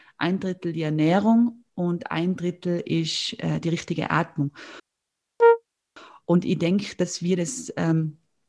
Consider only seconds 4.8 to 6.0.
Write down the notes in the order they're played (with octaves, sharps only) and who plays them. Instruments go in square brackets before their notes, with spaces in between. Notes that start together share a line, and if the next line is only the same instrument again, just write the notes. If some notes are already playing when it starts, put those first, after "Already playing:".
[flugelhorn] A#4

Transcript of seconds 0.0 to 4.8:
ein Drittel die Ernährung und ein Drittel ist äh, die richtige Atmung.